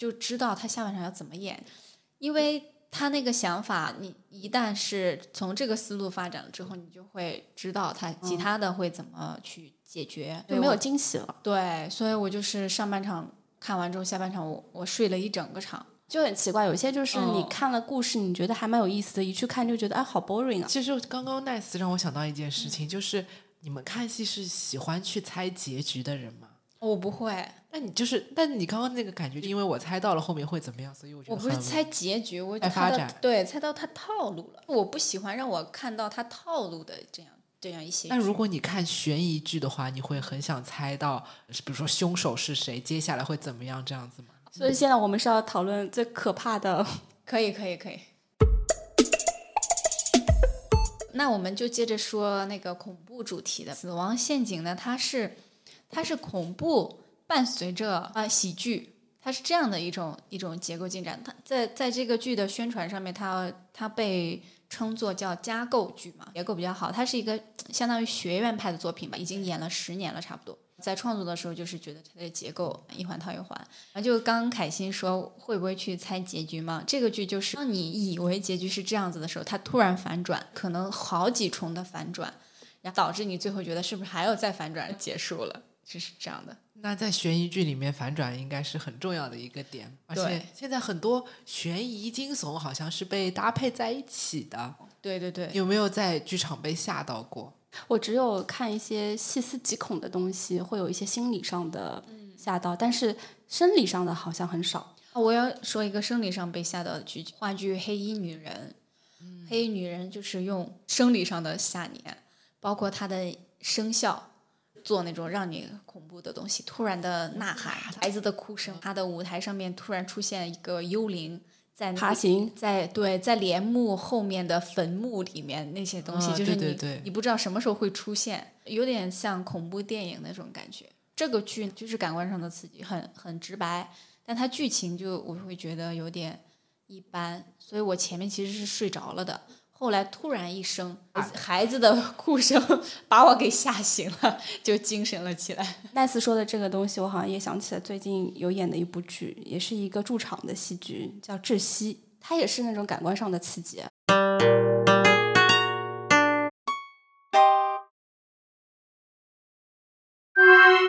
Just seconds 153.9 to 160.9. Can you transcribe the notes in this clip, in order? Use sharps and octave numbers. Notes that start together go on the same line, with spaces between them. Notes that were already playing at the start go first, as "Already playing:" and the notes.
G3
A#2
G3
G#4
F#4
A#5
D4
C#6
G4 D#5 C6 D#6
F#4 C6 E6 G6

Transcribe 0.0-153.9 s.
就知道他下半场要怎么演，因为他那个想法，你一旦是从这个思路发展了之后，你就会知道他其他的会怎么去解决，就没有惊喜了，对，所以我就是上半场看完之后，下半场我我睡了一整个场。就很奇怪。有些就是你嗯看了故事，你觉得还蛮有意思的，一去看就觉得哎，好 boring 啊。其实刚刚 Nice 让我想到一件事情，就是 你们看戏是喜欢去猜结局的人吗？我不会，那你就是，但你刚刚那个感觉，因为我猜到了后面会怎么样，所以我觉得我不是猜结局，我猜发展对猜到他套路了。我不喜欢让我看到他套路的这样这样一些剧。那如果你看悬疑剧的话，你会很想猜到，比如说凶手是谁，接下来会怎么样这样子吗？所以现在我们是要讨论最可怕的。可以可以可以，那我们就接着说那个恐怖主题的《死亡陷阱》呢，它是它是恐怖伴随着啊、呃喜剧。它是这样的一种一种结构进展。它在在这个剧的宣传上面，它它被称作叫加构剧嘛，结构比较好。它是一个相当于学院派的作品吧，已经演了十年了，差不多。在创作的时候，就是觉得它的结构一环套一环。然后就刚刚凯欣说会不会去猜结局嘛？这个剧就是当你以为结局是这样子的时候，它突然反转，可能好几重的反转，然后导致你最后觉得是不是还要再反转结束了？就是这样的。那在悬疑剧里面，反转应该是很重要的一个点，而且对现在很多悬疑惊悚好像是被搭配在一起的。对对对，有没有在剧场被吓到过？我只有看一些细思极恐的东西，会有一些心理上的吓到，但是生理上的好像很少。我要说一个生理上被吓到的剧，话剧《黑衣女人》。黑衣女人就是用生理上的吓你，包括她的声效，做那种让你恐怖的东西，突然的呐喊， 孩子的哭声，她的舞台上面突然出现一个幽灵。在爬行在对，在帘幕后面的坟墓里面那些东西，啊就是你你不知道什么时候会出现，有点像恐怖电影那种感觉。这个剧就是感官上的刺激，很很直白，但它剧情就我会觉得有点一般，所以我前面其实是睡着了的。后来突然一声孩子的哭声把我给吓醒了，就精神了起来。奈斯说的这个东西，我好像也想起了最近有演的一部剧，也是一个驻场的戏剧，叫《窒息》。它也是那种感官上的刺激啊！